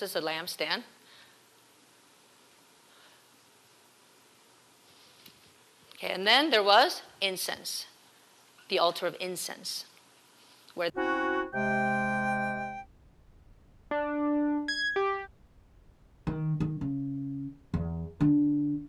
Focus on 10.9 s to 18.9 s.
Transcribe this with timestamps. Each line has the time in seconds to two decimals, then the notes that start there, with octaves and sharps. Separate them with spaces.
10.96 C4 C#4 E4 F#4
11.53 C3 G#3 G5
13.91 D4
14.68 G#6
14.96 G4
16.27 D#3
16.60 D#3
16.81 C#3
17.74 E2
18.21 D3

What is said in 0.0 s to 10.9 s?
is a lampstand. Okay, and then there was incense, the altar of incense, where